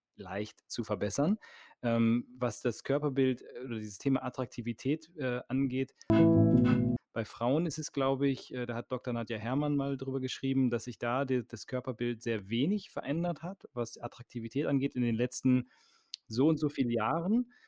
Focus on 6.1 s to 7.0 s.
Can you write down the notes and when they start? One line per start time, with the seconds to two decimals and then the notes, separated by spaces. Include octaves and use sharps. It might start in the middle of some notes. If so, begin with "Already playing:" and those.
Already playing: A1 E4
6.18 E3
6.35 A1
6.53 B2
6.71 B2